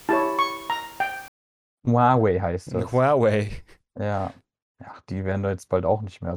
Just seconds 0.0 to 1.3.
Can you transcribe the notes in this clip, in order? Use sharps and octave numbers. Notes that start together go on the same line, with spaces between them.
E4 G4 C#5 A5
C#6
A#5
G5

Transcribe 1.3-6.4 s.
Huawei heißt das. Huawei. Ja. Ach, die werden da jetzt bald auch nicht mehr.